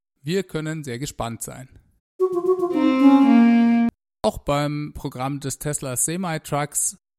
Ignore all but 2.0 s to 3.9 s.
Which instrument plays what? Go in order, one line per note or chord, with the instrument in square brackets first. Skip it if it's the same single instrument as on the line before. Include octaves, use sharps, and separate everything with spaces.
[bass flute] F#4
F4
F#4
F4
[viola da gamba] C4 [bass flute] D#4
[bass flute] C#4
[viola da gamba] A#3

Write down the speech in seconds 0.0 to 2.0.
Wir können sehr gespannt sein.